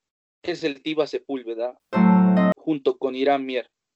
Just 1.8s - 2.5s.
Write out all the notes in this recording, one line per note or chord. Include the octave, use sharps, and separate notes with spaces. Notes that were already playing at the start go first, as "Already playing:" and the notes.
A2 F#3 A3 C5
C4 D#5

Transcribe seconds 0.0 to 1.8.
es el Tiba Sepúlveda,